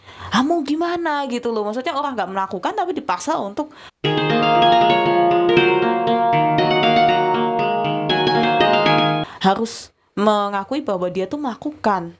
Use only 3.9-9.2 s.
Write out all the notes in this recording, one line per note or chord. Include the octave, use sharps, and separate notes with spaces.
D#3 G#4
C5
A#3 D#5
F5
F3
G#5
A#5
G#3
C#5
F3
G#3
A#4
F#3 C5
A#3
A#3
D#3
F#3 D#5
F#5
A#3 F5
F#5
F#3 A#5
A#3
G#3
D#3
F#3 G#5
G#5
A#3
C5
G#3 D#5
F5
D#3 G#5
G#5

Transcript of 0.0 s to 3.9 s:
Kamu gimana gitu loh. Maksudnya orang nggak melakukan tapi dipaksa untuk